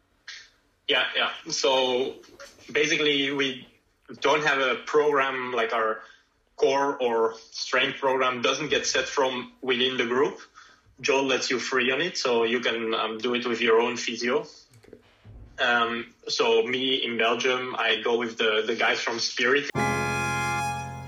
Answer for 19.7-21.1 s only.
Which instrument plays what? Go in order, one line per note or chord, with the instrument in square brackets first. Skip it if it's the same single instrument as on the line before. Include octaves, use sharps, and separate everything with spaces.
[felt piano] F1 G#3 B6 [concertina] F4 C6 D6 [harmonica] G#5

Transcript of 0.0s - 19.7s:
Yeah, yeah. So basically, we don't have a program like our core or strength program doesn't get set from within the group. Joel lets you free on it, so you can um, do it with your own physio. Um, so me in Belgium, I go with the, the guys from Spirit.